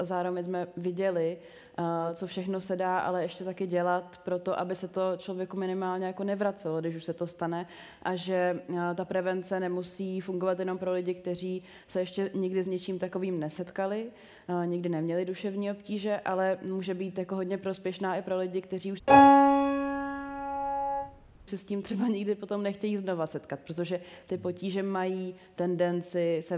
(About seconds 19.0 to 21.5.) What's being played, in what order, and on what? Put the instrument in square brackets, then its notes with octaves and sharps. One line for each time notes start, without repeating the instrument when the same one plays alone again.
[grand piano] C#4 G#5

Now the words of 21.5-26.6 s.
se s tím třeba nikdy potom nechtějí znova setkat, protože ty potíže mají tendenci se